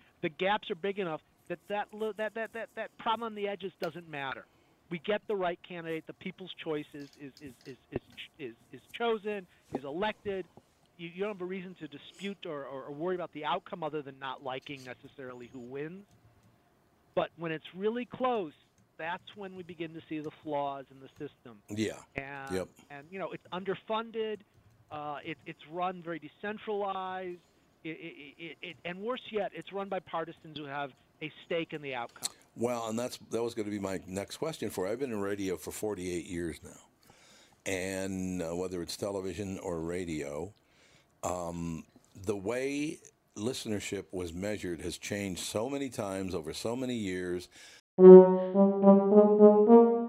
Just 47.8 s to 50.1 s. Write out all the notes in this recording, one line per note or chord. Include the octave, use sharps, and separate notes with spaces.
F#3
G3
G3
G#3
G#3
A#3